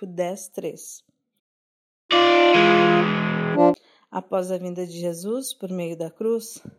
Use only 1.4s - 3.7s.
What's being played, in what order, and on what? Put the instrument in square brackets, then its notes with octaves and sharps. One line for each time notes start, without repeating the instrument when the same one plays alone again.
[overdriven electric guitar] D#4 D5 [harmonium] F4
[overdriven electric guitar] E3 G#3
[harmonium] F3 D4